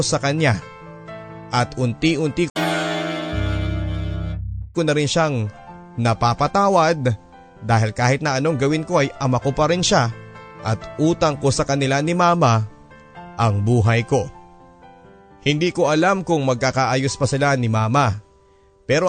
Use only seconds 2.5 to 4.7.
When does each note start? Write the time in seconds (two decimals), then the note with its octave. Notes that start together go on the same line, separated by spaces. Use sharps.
2.56 E2 D#4
3.33 C2 G2